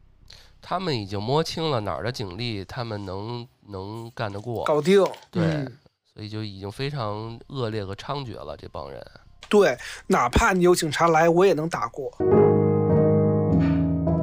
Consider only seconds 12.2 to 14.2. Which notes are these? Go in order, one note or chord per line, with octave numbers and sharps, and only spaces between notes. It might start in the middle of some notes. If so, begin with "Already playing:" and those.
Already playing: G#2 D#3 D#4 F#4
G#2 D#3 G#4
G#2 D#3 D#4
E2 C#3 E3
E3 E4